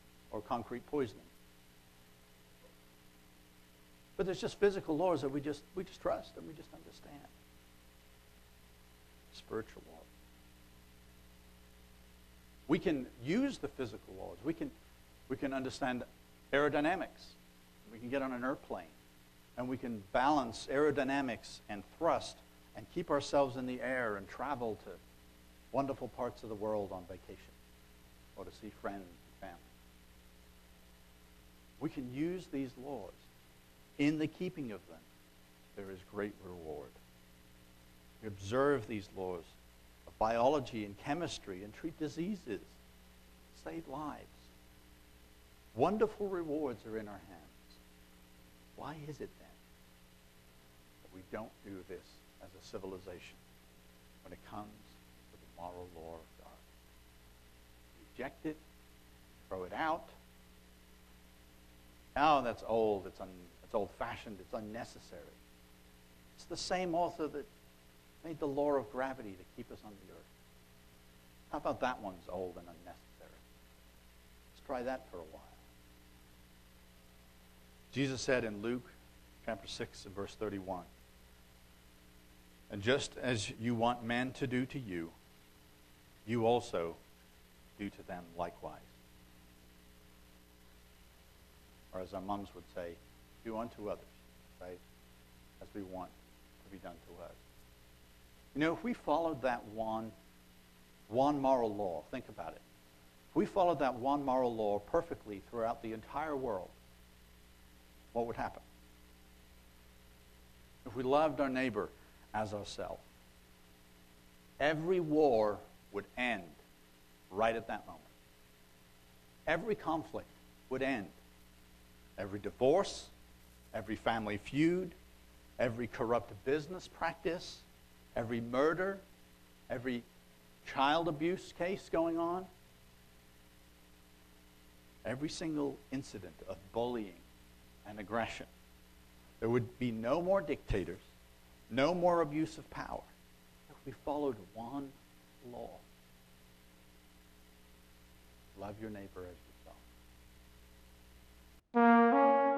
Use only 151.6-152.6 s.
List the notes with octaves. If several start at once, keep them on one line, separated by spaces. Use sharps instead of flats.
A#3
C#4